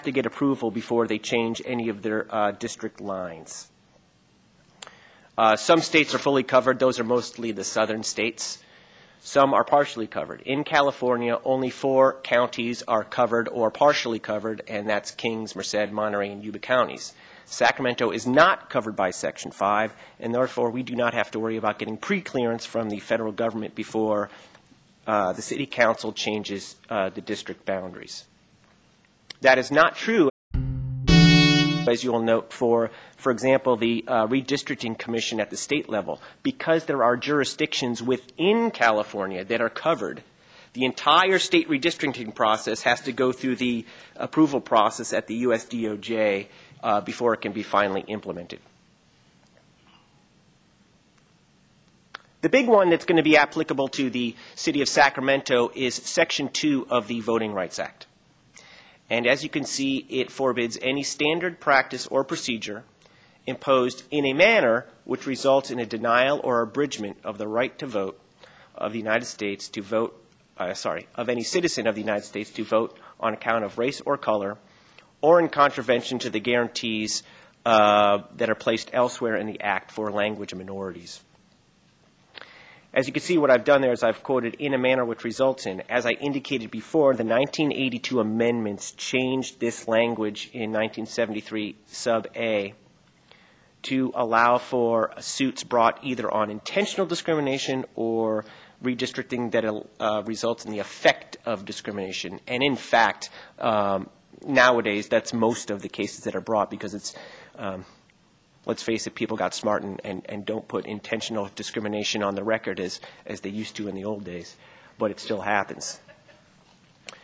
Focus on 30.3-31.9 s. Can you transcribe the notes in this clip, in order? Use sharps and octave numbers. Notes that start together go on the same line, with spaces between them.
C3
D3 E3 F#4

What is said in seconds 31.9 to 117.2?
as you'll note, for, for example, the uh, redistricting commission at the state level. Because there are jurisdictions within California that are covered, the entire state redistricting process has to go through the approval process at the US DOJ uh, before it can be finally implemented. The big one that's going to be applicable to the city of Sacramento is Section 2 of the Voting Rights Act. And as you can see, it forbids any standard practice or procedure imposed in a manner which results in a denial or abridgment of the right to vote of the United States to vote, uh, sorry, of any citizen of the United States to vote on account of race or color, or in contravention to the guarantees uh, that are placed elsewhere in the Act for language minorities. As you can see, what I've done there is I've quoted in a manner which results in. As I indicated before, the 1982 amendments changed this language in 1973 sub A to allow for suits brought either on intentional discrimination or redistricting that uh, results in the effect of discrimination. And in fact, um, nowadays, that's most of the cases that are brought because it's um, let's face it, people got smart and, and, and don't put intentional discrimination on the record as, as they used to in the old days, but it still happens.